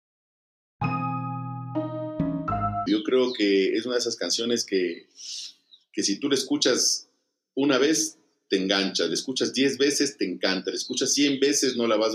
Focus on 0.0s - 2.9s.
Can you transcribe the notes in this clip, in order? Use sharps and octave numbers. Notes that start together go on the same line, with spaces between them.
B2 E3 C4 G#5 D#6 D#7
D#4
E3 C#4 D4
G#1 G#2 F5 E6